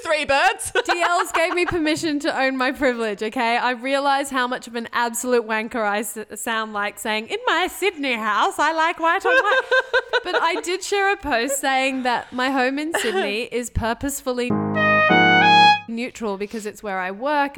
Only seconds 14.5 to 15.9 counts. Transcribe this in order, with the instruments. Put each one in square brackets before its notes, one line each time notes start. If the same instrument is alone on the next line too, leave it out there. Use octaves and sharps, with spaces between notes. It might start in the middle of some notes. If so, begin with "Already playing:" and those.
Already playing: [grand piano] G#1 G#2 D#3 G#3
[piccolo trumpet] D#5
[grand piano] G#2 F3 A#3 D#4 G#4 [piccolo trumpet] F#5
[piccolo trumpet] G#5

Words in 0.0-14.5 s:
three birds. DLs gave me permission to own my privilege, okay? I realize how much of an absolute wanker I s- sound like saying, in my Sydney house, I like white on white. but I did share a post saying that my home in Sydney is purposefully